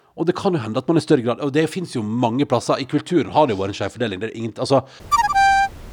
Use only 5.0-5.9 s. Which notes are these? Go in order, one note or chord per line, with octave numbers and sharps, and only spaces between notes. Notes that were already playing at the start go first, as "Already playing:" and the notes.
D6
A#5
G#5
D6
G5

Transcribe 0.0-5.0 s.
Og det kan jo hende at man i større grad Og det fins jo mange plasser. I kulturen har det jo vært en skjev fordeling. Det, er ingen- altså,